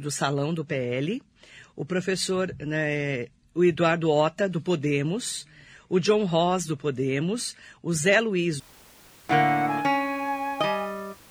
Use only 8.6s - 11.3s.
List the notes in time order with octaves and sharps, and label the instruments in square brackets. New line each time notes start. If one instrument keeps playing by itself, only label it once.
[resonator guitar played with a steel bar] A2 D3 A#3 [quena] F#5
[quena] G#5
[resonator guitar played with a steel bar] C#4
G3 D#5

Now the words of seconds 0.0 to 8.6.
do Salão, do PL. O professor, né, o Eduardo Ota, do Podemos. O John Ross, do Podemos. O Zé Luiz,